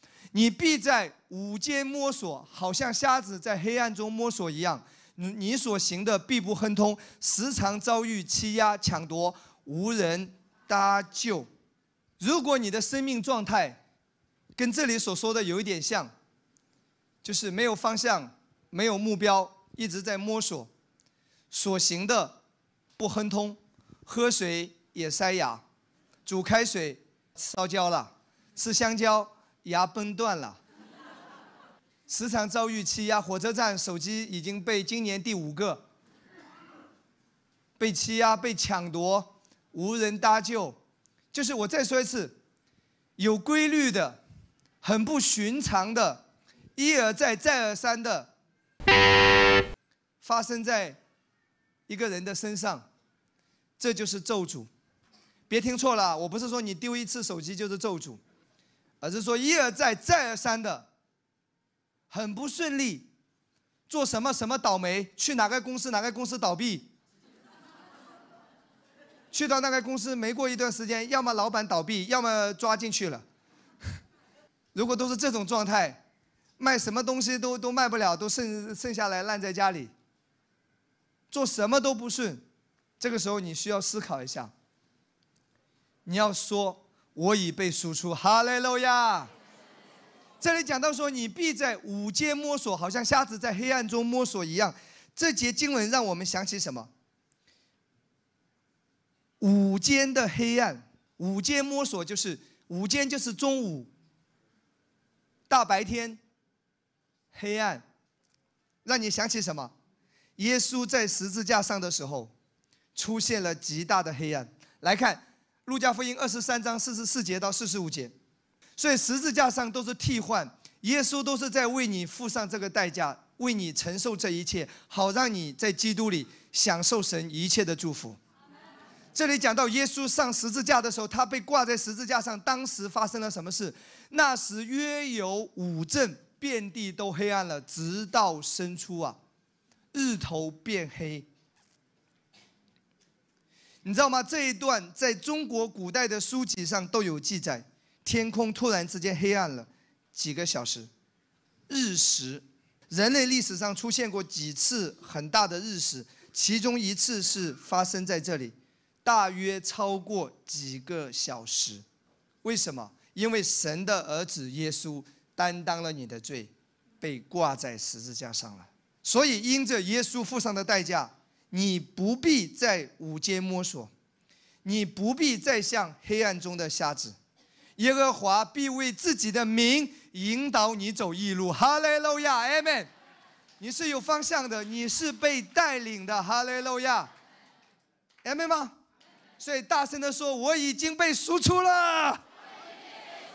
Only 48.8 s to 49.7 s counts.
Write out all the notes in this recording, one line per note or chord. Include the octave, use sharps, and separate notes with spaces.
G4 B4